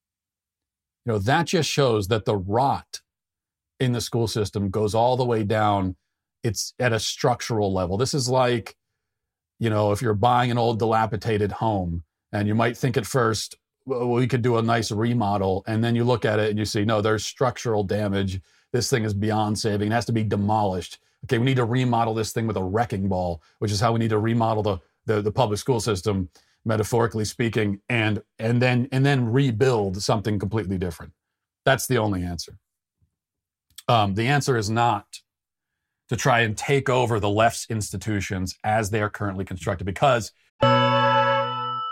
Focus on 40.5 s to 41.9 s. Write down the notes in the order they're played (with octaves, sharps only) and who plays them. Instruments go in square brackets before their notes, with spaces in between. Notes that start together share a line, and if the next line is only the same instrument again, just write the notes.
[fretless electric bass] B2 [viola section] B4 A5 [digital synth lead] C#5 [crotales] E6